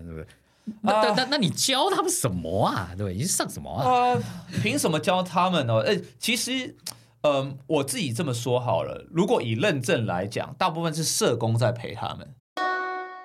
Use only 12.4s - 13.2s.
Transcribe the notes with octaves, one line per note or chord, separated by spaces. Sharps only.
F#4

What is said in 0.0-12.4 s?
是不对？那那那你教他们什么啊？对，你是上什么啊？凭什么教他们呢？呃，其实，嗯，我自己这么说好了。如果以认证来讲，大部分是社工在陪他们。